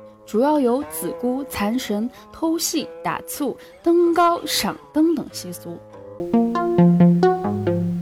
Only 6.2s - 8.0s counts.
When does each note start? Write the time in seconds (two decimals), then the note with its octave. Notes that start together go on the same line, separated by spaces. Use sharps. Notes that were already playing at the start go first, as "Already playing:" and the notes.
Already playing: F3
6.34 A#3
6.55 F4
6.78 F3
7.00 F3
7.23 F#4
7.44 G#2
7.67 F3